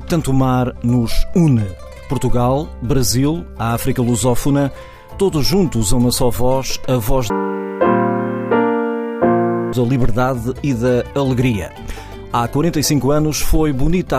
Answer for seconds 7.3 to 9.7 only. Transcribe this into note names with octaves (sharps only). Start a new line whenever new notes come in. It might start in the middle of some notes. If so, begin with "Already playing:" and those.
Already playing: G3 D4 A#4
A#2 G3 C4 F4 C5
A#3 D4 A#4
A#2 F3 A#3 F4 C5